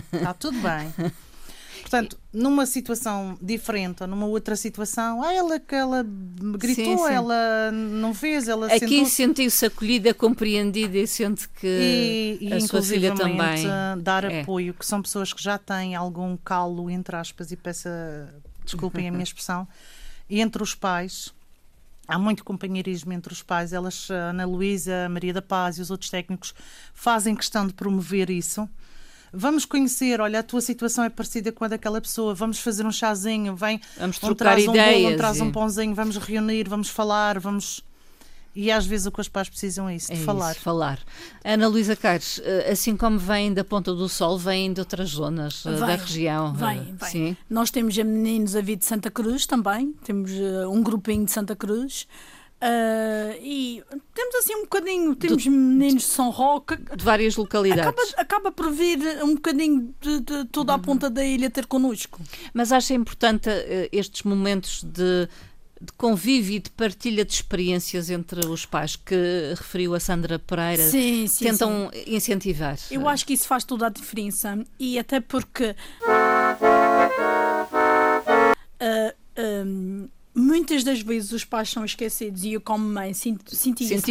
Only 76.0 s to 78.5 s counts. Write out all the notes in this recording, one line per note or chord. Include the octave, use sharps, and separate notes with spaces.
A#4
A3 C4 F#4 A4
A3 C#4 F4 A4
A4
A4 C5
C5
A3 D#4 F#4 A#4 C#5
C4 D#4 F#4 A4
A#3 C#4 A4 D#5 F#5